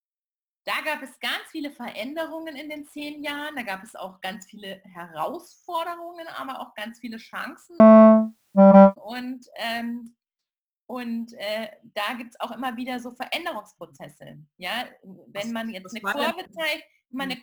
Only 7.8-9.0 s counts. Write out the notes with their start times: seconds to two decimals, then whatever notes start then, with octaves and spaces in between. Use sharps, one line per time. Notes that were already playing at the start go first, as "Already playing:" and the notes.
Already playing: A3
8.57 G3
8.73 G3